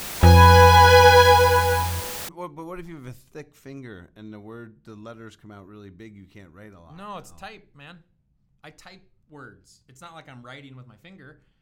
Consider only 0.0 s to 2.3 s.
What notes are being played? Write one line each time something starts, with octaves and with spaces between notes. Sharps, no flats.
F2 B4 G#5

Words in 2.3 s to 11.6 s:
But what if you have a thick finger and the word, the letters come out really big? You can't write a lot. No, it's type, man. I type words. It's not like I'm writing with my finger.